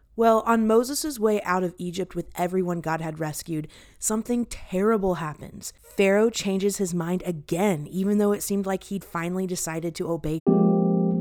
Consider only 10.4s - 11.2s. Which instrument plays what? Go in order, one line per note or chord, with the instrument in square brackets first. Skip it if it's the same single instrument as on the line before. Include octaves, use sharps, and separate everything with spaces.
[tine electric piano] F3 G#3 A#3 C4 G4